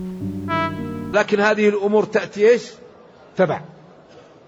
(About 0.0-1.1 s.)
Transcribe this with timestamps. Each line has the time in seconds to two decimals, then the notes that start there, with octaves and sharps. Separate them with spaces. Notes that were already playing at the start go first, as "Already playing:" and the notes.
Already playing: F#3
0.20 G2
0.49 D#3 E4
0.78 A#3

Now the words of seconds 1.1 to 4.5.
لكن هذه الأمور تأتي إيش؟ تبع.